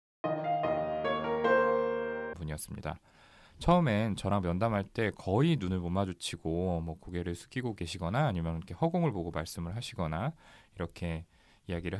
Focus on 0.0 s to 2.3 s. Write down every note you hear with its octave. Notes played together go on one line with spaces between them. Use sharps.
D#3 D#5
F5
D#2 D#5
A#3 C#5
A#4
A#3 C5